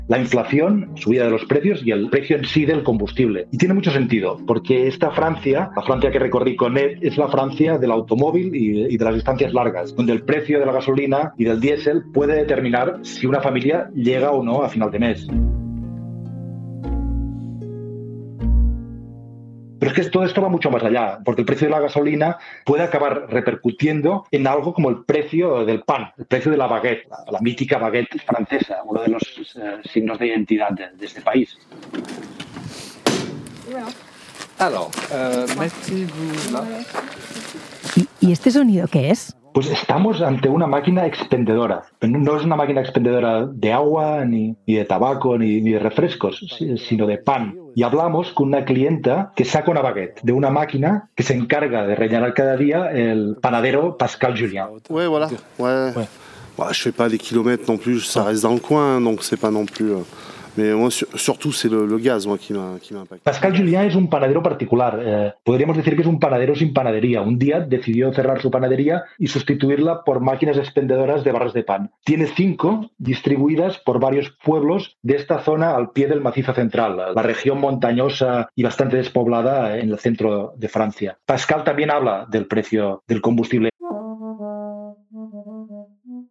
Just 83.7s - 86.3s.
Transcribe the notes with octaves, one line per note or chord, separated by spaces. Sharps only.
F4
G#3
A3
A3
G#3
A3
G#3
G#3
A3
G#3
B3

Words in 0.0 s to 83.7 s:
La inflación, subida de los precios y el precio en sí del combustible. Y tiene mucho sentido, porque esta Francia, la Francia que recorrí con él, es la Francia del automóvil y de las distancias largas, donde el precio de la gasolina y del diésel puede determinar si una familia llega o no a final de mes. Pero es que todo esto va mucho más allá, porque el precio de la gasolina puede acabar repercutiendo en algo como el precio del pan, el precio de la baguette, la, la mítica baguette francesa, uno de los eh, signos de identidad de, de este país. Alors, euh, mettez-vous là. ¿Y, ¿Y este sonido qué es? Pues estamos ante una máquina expendedora. No es una máquina expendedora de agua, ni, ni de tabaco, ni, ni, de refrescos, sino de pan. Y hablamos con una clienta que saca una baguette de una máquina que se encarga de rellenar cada día el panadero Pascal Julien. Ouais, voilà. Ouais. ouais. Bah, je fais pas des kilomètres non plus, ça reste dans le coin, donc c'est pas non plus. Mais moi, surtout, c'est le, gaz moi, qui m'a. Pascal Julien es un panadero particular. Eh, podríamos decir que es un panadero sin panadería. Un día decidió cerrar su panadería y sustituirla por máquinas expendedoras de barras de pan. Tiene cinco distribuidas por varios pueblos de esta zona al pie del macizo central, la región montañosa y bastante despoblada en el centro de Francia. Pascal también habla del precio del combustible.